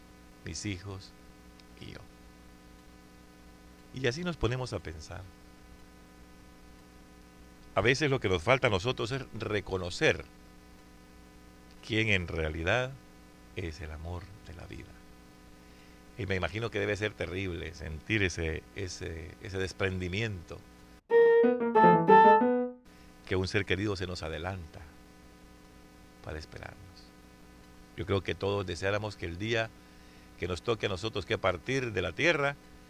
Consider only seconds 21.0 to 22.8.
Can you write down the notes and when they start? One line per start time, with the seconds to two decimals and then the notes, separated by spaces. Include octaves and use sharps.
21.11 A#4
21.43 B3
21.60 A#3
21.76 A3 A4
21.83 F3
21.93 E3
22.08 G3 A4
22.24 G#3
22.41 B3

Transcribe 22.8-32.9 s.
que un ser querido se nos adelanta para esperarnos. Yo creo que todos deseáramos que el día que nos toque a nosotros que partir de la tierra,